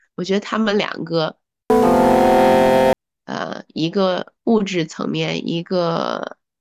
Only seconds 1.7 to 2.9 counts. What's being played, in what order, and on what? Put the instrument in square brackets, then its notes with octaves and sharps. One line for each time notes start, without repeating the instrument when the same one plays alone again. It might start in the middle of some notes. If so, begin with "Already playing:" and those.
Already playing: [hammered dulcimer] A3 B3
[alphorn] C3 [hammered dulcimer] F3